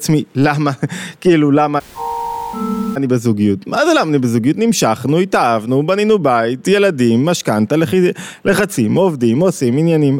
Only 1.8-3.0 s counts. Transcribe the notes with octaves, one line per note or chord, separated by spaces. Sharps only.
A#4 G5 A5 A#5 C6
G3 G#3 A#3 A4 E6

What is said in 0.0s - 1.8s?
עצמי, למה, כאילו, למה